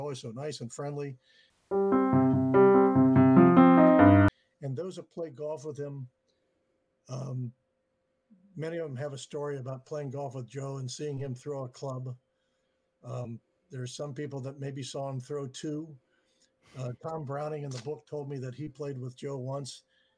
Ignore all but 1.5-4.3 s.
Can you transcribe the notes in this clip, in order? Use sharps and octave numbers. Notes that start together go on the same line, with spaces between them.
G3
C4
C3
C3
G3
C4
C3
C3
F3
C4
D#4
G2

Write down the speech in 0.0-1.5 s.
always so nice and friendly.